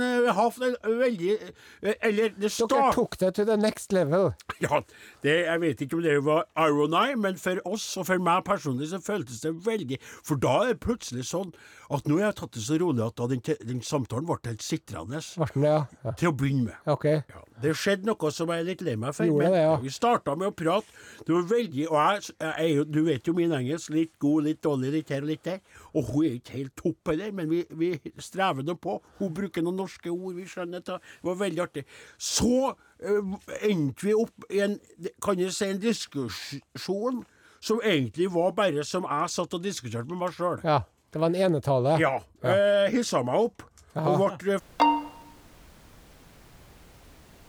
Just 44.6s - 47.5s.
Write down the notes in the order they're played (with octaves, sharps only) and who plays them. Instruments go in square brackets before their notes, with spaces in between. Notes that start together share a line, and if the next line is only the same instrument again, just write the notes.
[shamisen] D4 A#5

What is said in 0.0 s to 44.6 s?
en veldig eh, Eller det Dere tok det to the next level. Ja, det, jeg vet ikke om det var ironi, men for oss og for meg personlig så føltes det veldig For da er det plutselig sånn at nå har jeg tatt det så rolig at den, den samtalen ble helt sitrende ja? ja. til å begynne med. Okay. Ja, det skjedde noe som jeg er litt lei meg for. Gjorde men det. Vi starta med å prate. Det var veldig Og jeg, jeg jeg, du vet jo min engelsk. Litt god, litt dårlig, litt her og litt der. Og hun er ikke helt topp heller, men vi, vi strever nå på. Hun bruker noen norske ord, vi skjønner det. Var veldig artig. Så eh, endte vi opp i en Kan jeg si en diskusjon som egentlig var bare som jeg satt og diskuterte med meg sjøl. Ja. Det var en enetale. Ja. Eh, hissa meg opp og ble